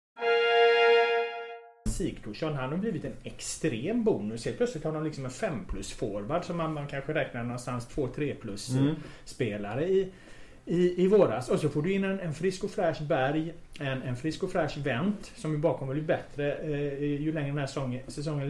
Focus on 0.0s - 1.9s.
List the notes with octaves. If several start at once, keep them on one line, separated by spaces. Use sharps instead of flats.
A#4 F5 G#5